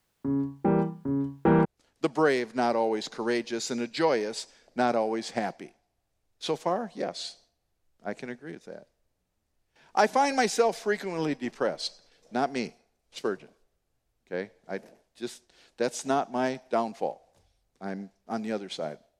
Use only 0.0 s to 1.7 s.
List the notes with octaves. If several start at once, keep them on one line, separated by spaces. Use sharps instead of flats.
C#3
E3 G3 A#3
C#3
E3 G3 A#3